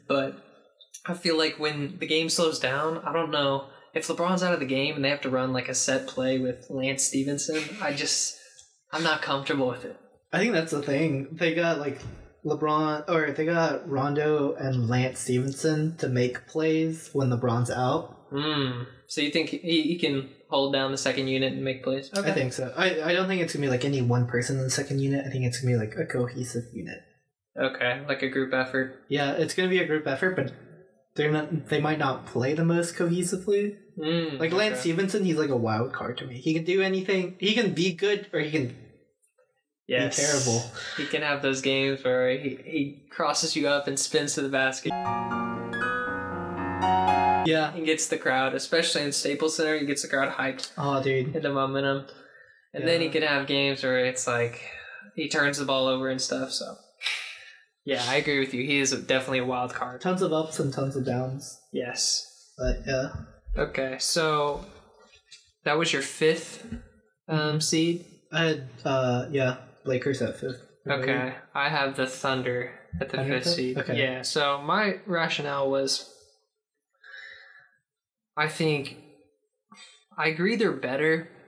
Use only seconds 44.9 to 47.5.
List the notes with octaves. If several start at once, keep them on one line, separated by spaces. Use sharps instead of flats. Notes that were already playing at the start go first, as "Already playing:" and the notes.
Already playing: F#3 F5 G#5
A#1 A#5 D6
A#2 D6 F6
A#3
G#6
B3 D#6 F#6
F#2
F3
F#2
F#3 F#5 A#5
F#2 F5 G#5